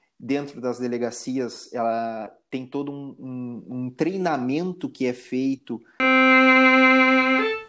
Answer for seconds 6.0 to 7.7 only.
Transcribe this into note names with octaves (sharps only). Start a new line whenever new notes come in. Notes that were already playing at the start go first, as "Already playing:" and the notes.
Already playing: C4
A4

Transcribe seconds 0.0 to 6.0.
Dentro das delegacias, ela tem todo um, um, um treinamento que é feito